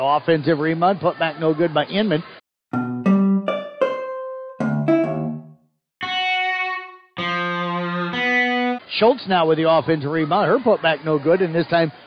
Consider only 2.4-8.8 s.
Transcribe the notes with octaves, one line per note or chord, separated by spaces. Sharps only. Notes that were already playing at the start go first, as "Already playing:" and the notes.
B2
G3
D5
C5
D2
E4
D#2
F#4
F3
B3